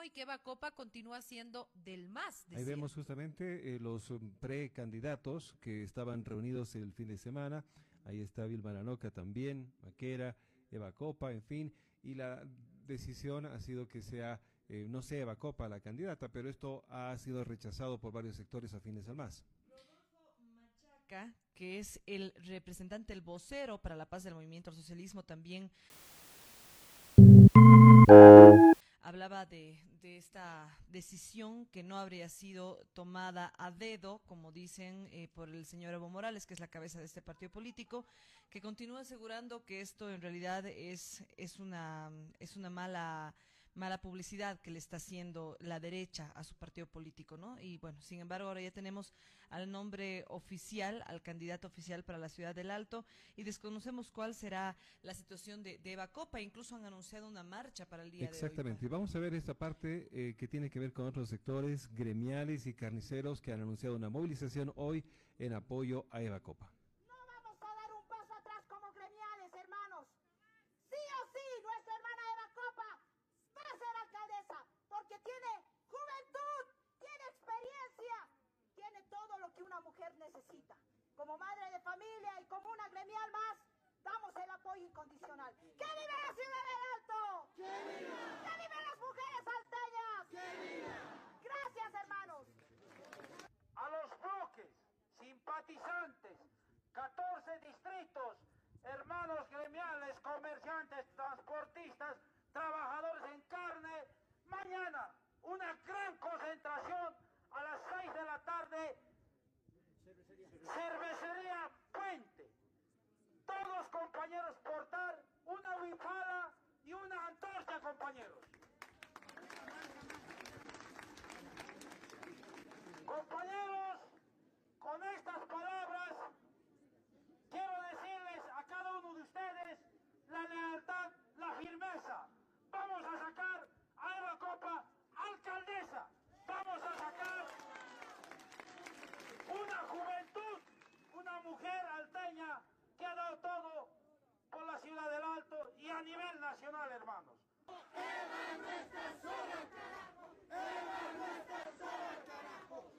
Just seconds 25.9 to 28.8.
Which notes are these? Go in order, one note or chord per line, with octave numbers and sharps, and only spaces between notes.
G#2 B2 G3
B2 A3 C6
G#2 G5 G#5
E4 G#5